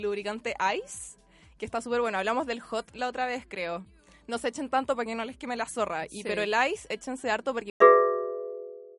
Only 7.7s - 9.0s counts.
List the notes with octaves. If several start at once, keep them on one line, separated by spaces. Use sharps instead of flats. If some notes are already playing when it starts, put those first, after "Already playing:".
F#4 G#4 B4 D5 E5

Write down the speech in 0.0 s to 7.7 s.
lubricante Ice, que está súper bueno. Hablamos del hot la otra vez, creo. No se echen tanto para que no les queme la zorra. Y, Sí. Pero el ice, échense harto porque